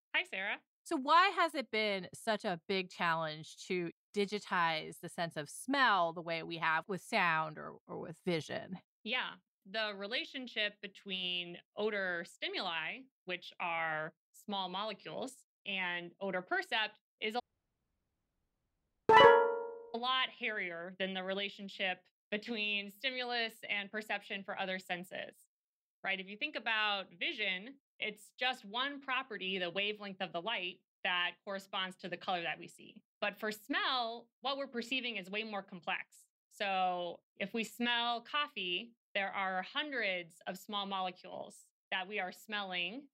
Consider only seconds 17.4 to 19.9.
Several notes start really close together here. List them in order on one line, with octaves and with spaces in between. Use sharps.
A4 A5 B5 C#5 A#4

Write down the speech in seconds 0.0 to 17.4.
Hi, Sarah. So, why has it been such a big challenge to digitize the sense of smell the way we have with sound or, or with vision? Yeah the relationship between odor stimuli, which are small molecules, and odor percept is a